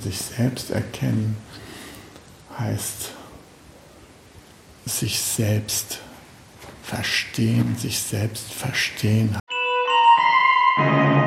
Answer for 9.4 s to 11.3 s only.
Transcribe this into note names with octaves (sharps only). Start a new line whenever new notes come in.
B4 E7 F#7
A#5 C6 F7
B5 C6 B6 F7
D2 C#3 D#5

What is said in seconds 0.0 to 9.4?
Sich selbst erkennen heißt sich selbst verstehen. Sich selbst verstehen